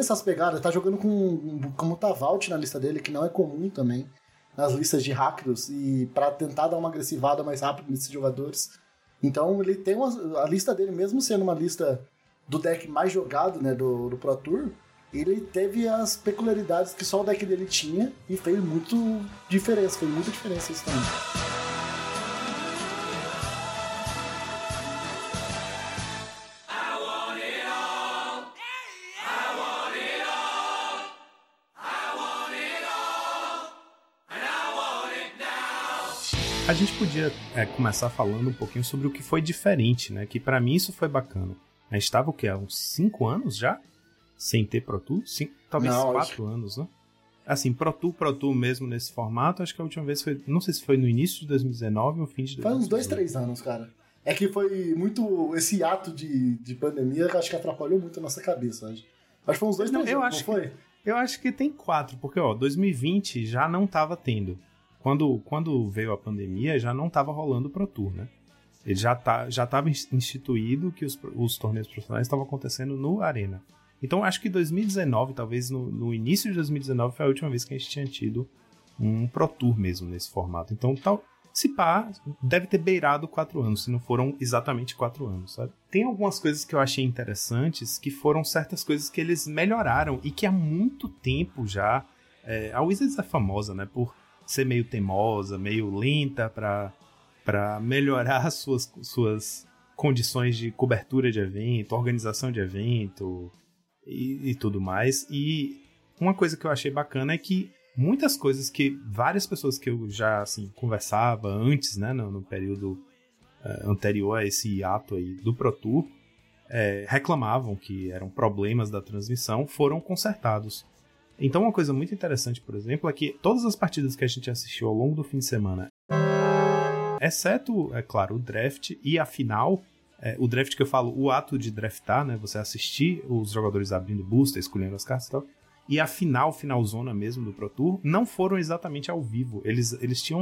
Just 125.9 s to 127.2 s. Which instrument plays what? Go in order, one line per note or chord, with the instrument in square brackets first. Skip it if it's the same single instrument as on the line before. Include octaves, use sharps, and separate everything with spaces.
[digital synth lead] D#3 [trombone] G3 [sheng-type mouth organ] C5 C#5 E5
[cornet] G#4